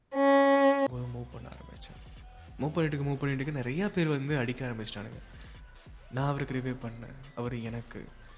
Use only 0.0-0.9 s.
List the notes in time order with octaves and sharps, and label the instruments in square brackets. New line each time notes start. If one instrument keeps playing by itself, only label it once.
[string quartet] C#4